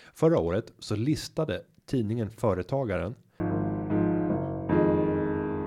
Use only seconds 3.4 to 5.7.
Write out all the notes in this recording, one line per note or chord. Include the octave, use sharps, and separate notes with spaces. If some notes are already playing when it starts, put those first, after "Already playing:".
Already playing: G#1 G#2 F3
G#1
G#2 F3
F#1
F2 D#3 G#3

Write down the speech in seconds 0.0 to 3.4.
Förra året så listade tidningen Företagaren